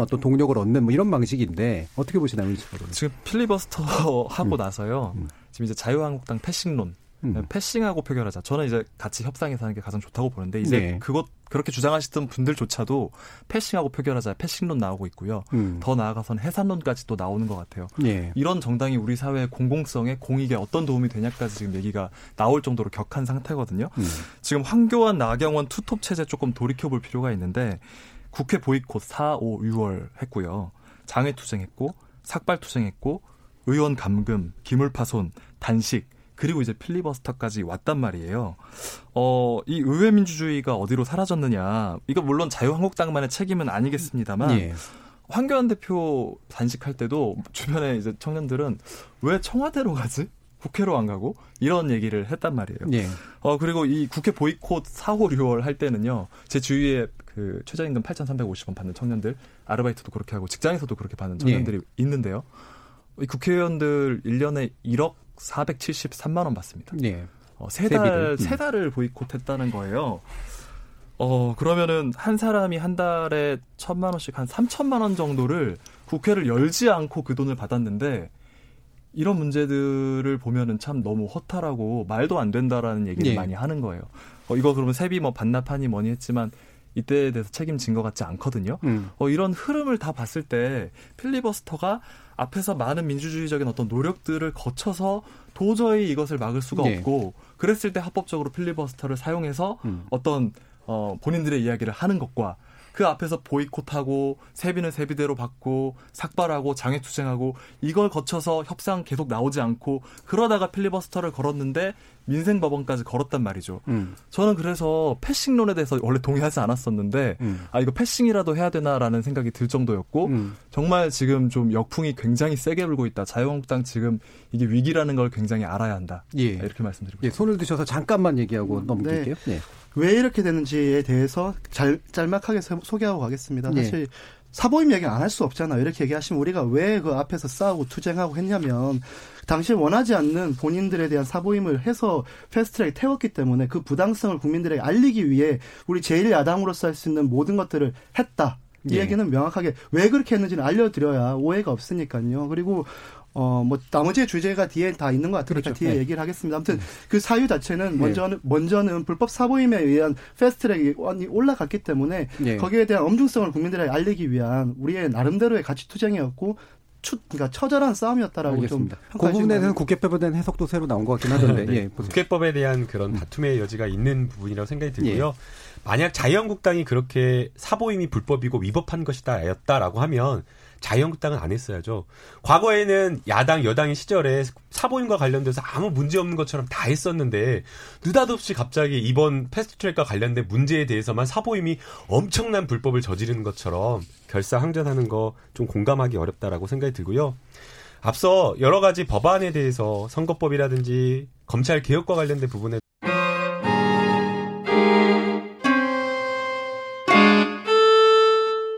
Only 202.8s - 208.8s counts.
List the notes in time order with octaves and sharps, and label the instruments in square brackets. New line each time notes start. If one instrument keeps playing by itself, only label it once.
[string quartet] F3 C5 C#5 D#6
G2 A#2 D#3 G#4 G#5 A#5
G#3 D#4 G4 G#4 A#4 F5
[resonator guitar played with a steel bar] C4 C#4 [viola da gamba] C5
[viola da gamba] G#3 D4 G#4 [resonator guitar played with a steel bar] F#4 F5
[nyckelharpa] A4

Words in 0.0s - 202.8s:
어떤 동력을 얻는 뭐 이런 방식인데 어떻게 보시나요, 지금 필리버스터 하고 음. 나서요. 음. 지금 이제 자유한국당 패싱론 음. 패싱하고 표결하자. 저는 이제 같이 협상해서 하는 게 가장 좋다고 보는데 이제 네. 그것 그렇게 주장하시던 분들조차도 패싱하고 표결하자 패싱론 나오고 있고요. 음. 더 나아가선 해산론까지 또 나오는 것 같아요. 네. 이런 정당이 우리 사회의 공공성에 공익에 어떤 도움이 되냐까지 지금 얘기가 나올 정도로 격한 상태거든요. 음. 지금 황교안, 나경원 투톱 체제 조금 돌이켜 볼 필요가 있는데 국회 보이콧 4, 5, 6월 했고요. 장외 투쟁했고 삭발 투쟁했고 의원 감금, 기물 파손, 단식 그리고 이제 필리버스터까지 왔단 말이에요. 어, 이 의회 민주주의가 어디로 사라졌느냐. 이거 물론 자유한국당만의 책임은 아니겠습니다만 예. 황교안 대표 단식할 때도 주변에 이제 청년들은 왜 청와대로 가지? 국회로 안 가고 이런 얘기를 했단 말이에요. 예. 어 그리고 이 국회 보이콧 4, 5, 6월 할 때는요. 제 주위에 그 최저임금 8,350원 받는 청년들 아르바이트도 그렇게 하고 직장에서도 그렇게 받는 청년들이 예. 있는데요. 이 국회의원들 1년에 1억 473만 원 받습니다. 네. 어, 세 달, 세 음. 달을 보이콧했다는 거예요. 어, 그러면은 한 사람이 한 달에 천만 원씩 한 삼천만 원 정도를 국회를 열지 않고 그 돈을 받았는데 이런 문제들을 보면은 참 너무 허탈하고 말도 안 된다라는 얘기를 네. 많이 하는 거예요. 어, 이거 그러면 세비 뭐 반납하니 뭐니 했지만 이때에 대해서 책임진 것 같지 않거든요. 음. 어, 이런 흐름을 다 봤을 때 필리버스터가 앞에서 많은 민주주의적인 어떤 노력들을 거쳐서 도저히 이것을 막을 수가 네. 없고 그랬을 때 합법적으로 필리버스터를 사용해서 음. 어떤 어, 본인들의 이야기를 하는 것과 그 앞에서 보이콧하고 세비는 세비대로 받고 삭발하고 장애투쟁하고 이걸 거쳐서 협상 계속 나오지 않고 그러다가 필리버스터를 걸었는데 민생 법원까지 걸었단 말이죠. 음. 저는 그래서 패싱론에 대해서 원래 동의하지 않았었는데 음. 아 이거 패싱이라도 해야 되나라는 생각이 들 정도였고 음. 정말 지금 좀 역풍이 굉장히 세게 불고 있다. 자유한국당 지금 이게 위기라는 걸 굉장히 알아야 한다. 예. 이렇게 말씀드리고 예, 손을 드셔서 잠깐만 얘기하고 넘길게요. 네. 네. 왜 이렇게 되는지에 대해서 잘, 짤막하게 소개하고 가겠습니다. 네. 사실 사보임 얘기 안할수 없잖아요. 이렇게 얘기하시면 우리가 왜그 앞에서 싸우고 투쟁하고 했냐면 당시 원하지 않는 본인들에 대한 사보임을 해서 패스트트랙 태웠기 때문에 그 부당성을 국민들에게 알리기 위해 우리 제1야당으로서 할수 있는 모든 것들을 했다. 이 예. 얘기는 명확하게 왜 그렇게 했는지는 알려드려야 오해가 없으니까요. 그리고 어, 뭐, 나머지 주제가 뒤에 다 있는 것 같으니까 그렇죠. 뒤에 네. 얘기를 하겠습니다. 아무튼 그 사유 자체는 네. 먼저는, 먼저는 불법 사보임에 의한 패스트트랙이 올라갔기 때문에 네. 거기에 대한 엄중성을 국민들에게 알리기 위한 우리의 나름대로의 가치 투쟁이었고 추, 그러니까 처절한 싸움이었다라고 알겠습니다. 좀그 평가해 부분에 대해서는 주시면 국회법에 대한 해석도 새로 나온 것 같긴 하던데. 네. 예. 국회법에 대한 그런 음. 다툼의 여지가 있는 부분이라고 생각이 예. 들고요. 만약 자유한국당이 그렇게 사보임이 불법이고 위법한 것이다였다라고 하면 자유한국당은 안 했어야죠. 과거에는 야당 여당의 시절에 사보임과 관련돼서 아무 문제 없는 것처럼 다 했었는데 느닷없이 갑자기 이번 패스트트랙과 관련된 문제에 대해서만 사보임이 엄청난 불법을 저지르는 것처럼 결사항전하는 거좀 공감하기 어렵다라고 생각이 들고요. 앞서 여러 가지 법안에 대해서 선거법이라든지 검찰 개혁과 관련된 부분에